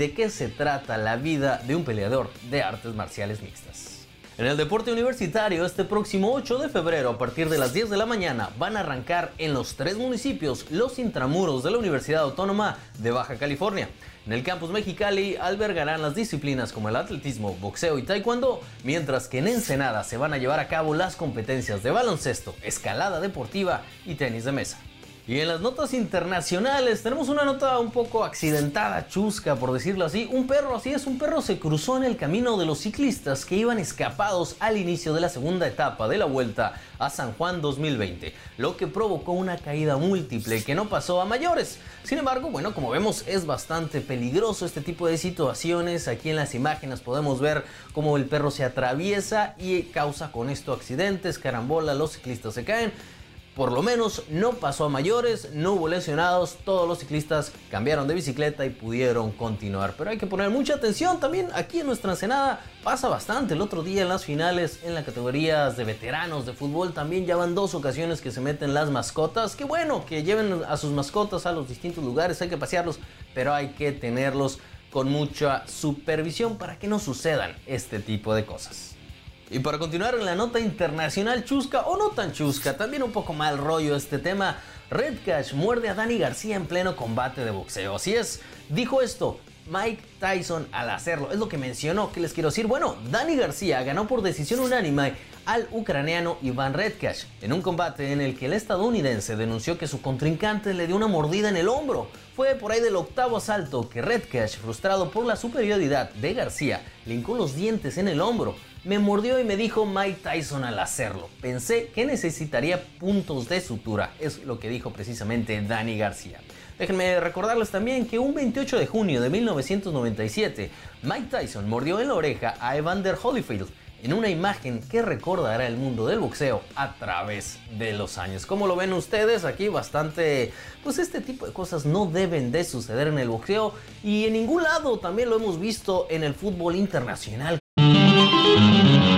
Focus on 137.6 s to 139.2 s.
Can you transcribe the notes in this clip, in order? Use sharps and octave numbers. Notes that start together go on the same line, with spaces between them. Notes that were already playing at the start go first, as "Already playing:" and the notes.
D3
G3
G4
C6
E4
G#4
G#2
G3
C#3
F#2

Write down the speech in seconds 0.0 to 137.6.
de qué se trata la vida de un peleador de artes marciales mixtas. En el deporte universitario, este próximo 8 de febrero, a partir de las 10 de la mañana, van a arrancar en los tres municipios los intramuros de la Universidad Autónoma de Baja California. En el campus Mexicali albergarán las disciplinas como el atletismo, boxeo y taekwondo, mientras que en Ensenada se van a llevar a cabo las competencias de baloncesto, escalada deportiva y tenis de mesa. Y en las notas internacionales tenemos una nota un poco accidentada, chusca por decirlo así. Un perro, así es, un perro se cruzó en el camino de los ciclistas que iban escapados al inicio de la segunda etapa de la vuelta a San Juan 2020, lo que provocó una caída múltiple que no pasó a mayores. Sin embargo, bueno, como vemos es bastante peligroso este tipo de situaciones. Aquí en las imágenes podemos ver cómo el perro se atraviesa y causa con esto accidentes, carambola, los ciclistas se caen. Por lo menos no pasó a mayores, no hubo lesionados, todos los ciclistas cambiaron de bicicleta y pudieron continuar. Pero hay que poner mucha atención también aquí en nuestra Ensenada. Pasa bastante el otro día en las finales en las categorías de veteranos de fútbol. También ya van dos ocasiones que se meten las mascotas. Qué bueno que lleven a sus mascotas a los distintos lugares, hay que pasearlos, pero hay que tenerlos con mucha supervisión para que no sucedan este tipo de cosas. Y para continuar en la nota internacional chusca o no tan chusca, también un poco mal rollo este tema, Red Cash muerde a Dani García en pleno combate de boxeo. Así es, dijo esto Mike Tyson al hacerlo. Es lo que mencionó. ¿Qué les quiero decir? Bueno, Dani García ganó por decisión unánime al ucraniano Iván Redcash en un combate en el que el estadounidense denunció que su contrincante le dio una mordida en el hombro. Fue por ahí del octavo asalto que Redcash, frustrado por la superioridad de García, le hincó los dientes en el hombro. Me mordió y me dijo Mike Tyson al hacerlo. Pensé que necesitaría puntos de sutura, es lo que dijo precisamente Dani García. Déjenme recordarles también que un 28 de junio de 1997, Mike Tyson mordió en la oreja a Evander Holyfield, en una imagen que recordará el mundo del boxeo a través de los años. Como lo ven ustedes aquí bastante, pues este tipo de cosas no deben de suceder en el boxeo y en ningún lado también lo hemos visto en el fútbol internacional